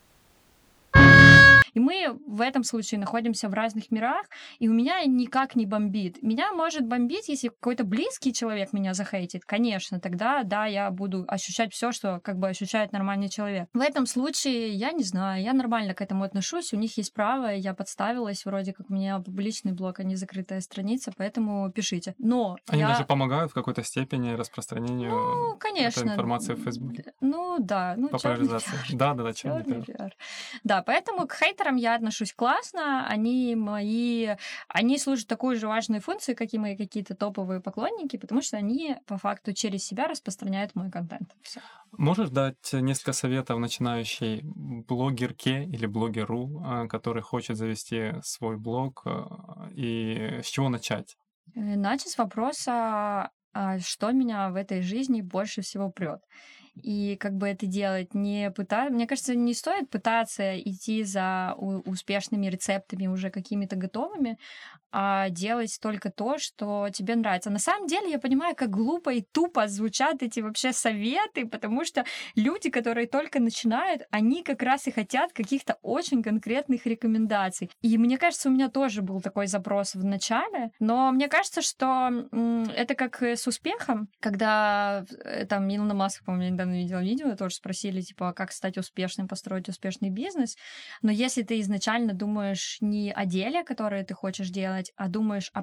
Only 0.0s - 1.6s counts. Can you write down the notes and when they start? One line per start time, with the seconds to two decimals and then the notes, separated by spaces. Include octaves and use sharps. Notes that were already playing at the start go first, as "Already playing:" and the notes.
0.95 D#1 C#4 C#5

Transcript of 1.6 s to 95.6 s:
И мы в этом случае находимся в разных мирах, и у меня никак не бомбит. Меня может бомбить, если какой-то близкий человек меня захейтит, конечно, тогда, да, я буду ощущать все, что как бы ощущает нормальный человек. В этом случае, я не знаю, я нормально к этому отношусь, у них есть право, я подставилась, вроде как у меня публичный блог, а не закрытая страница, поэтому пишите. Но Они я... даже помогают в какой-то степени распространению ну, конечно. этой информации в Фейсбуке. Ну, да. Ну, Популяризации. Да, да, да, черный пиар. Да, поэтому к хейтерам я отношусь классно, они мои... Они служат такой же важной функции, как и мои какие-то топовые поклонники, потому что они по факту через себя распространяют мой контент. Все. Можешь дать несколько советов начинающей блогерке или блогеру, а, который хочет завести свой блог, а, и с чего начать? Э, начать с вопроса, а что меня в этой жизни больше всего прет. И как бы это делать, не пытаться... Мне кажется, не стоит пытаться идти за успешными рецептами уже какими-то готовыми, а делать только то, что тебе нравится. На самом деле я понимаю, как глупо и тупо звучат эти вообще советы, потому что люди, которые только начинают, они как раз и хотят каких-то очень конкретных рекомендаций. И мне кажется, у меня тоже был такой запрос в начале, но мне кажется, что это как с успехом, когда э, там Илона Маск, по-моему, недавно видела видео, тоже спросили, типа, как стать успешным, построить успешный бизнес. Но если ты изначально думаешь не о деле, которое ты хочешь делать, а думаешь о